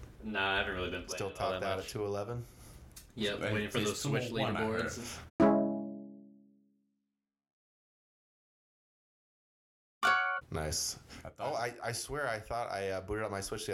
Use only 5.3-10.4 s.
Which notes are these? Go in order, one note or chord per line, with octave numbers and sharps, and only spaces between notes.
G#3 C#4 E4
C#5 F#5 C#6 D6 F6 F#6